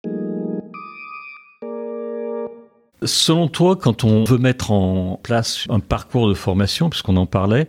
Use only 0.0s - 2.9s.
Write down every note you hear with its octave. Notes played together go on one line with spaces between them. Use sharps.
F3 G3 A3 A#3 D#4 G#4
D6 D#6
A#3 G#4 A#4 D5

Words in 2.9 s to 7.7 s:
Selon toi, quand on veut mettre en place un parcours de formation, puisqu'on en parlait,